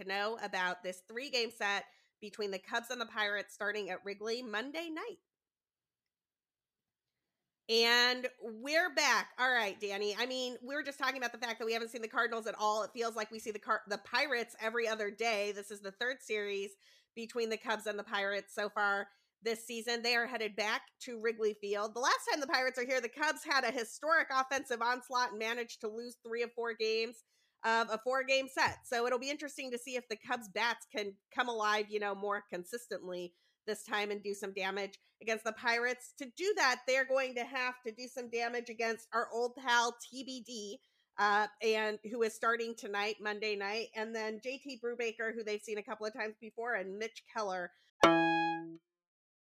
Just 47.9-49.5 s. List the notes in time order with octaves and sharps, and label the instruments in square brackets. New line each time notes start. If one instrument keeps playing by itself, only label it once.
[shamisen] E3 [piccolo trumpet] G#5